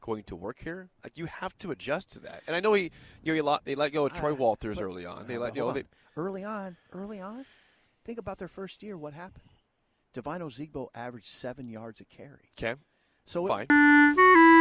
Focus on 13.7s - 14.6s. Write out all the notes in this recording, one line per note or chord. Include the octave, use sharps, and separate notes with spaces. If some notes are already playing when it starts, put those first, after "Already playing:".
Already playing: D4
F#4
E4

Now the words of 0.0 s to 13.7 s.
going to work here, like you have to adjust to that. And I know he, you know, he lot, they let go of Troy Walters But- early on. They Uh, let you know hold they, early on, early on. Think about their first year. What happened? Devine Ozigbo averaged seven yards a carry, okay. so it, Fine.